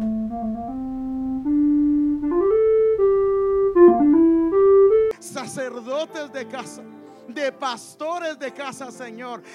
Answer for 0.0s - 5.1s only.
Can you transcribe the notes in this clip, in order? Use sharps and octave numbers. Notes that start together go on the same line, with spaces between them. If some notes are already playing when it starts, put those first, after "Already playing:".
Already playing: A3
A#3
A3
A#3
C4
D4
D4
F4
G4
A4
G4
F4
A#3
D4
E4
G4
A4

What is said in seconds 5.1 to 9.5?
sacerdotes de casa de pastores de casa, Señor.